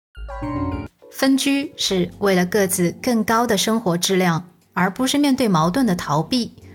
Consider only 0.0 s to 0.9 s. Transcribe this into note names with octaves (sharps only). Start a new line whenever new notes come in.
G#1 F6
C#5 G5 B5
G#2 B2 D4 A#5 C6 C#7
F2 G#2 C#4 F#4
C2 A3 G#4 F6 D7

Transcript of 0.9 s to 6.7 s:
分居是为了各自更高的生活质量，而不是面对矛盾的逃避，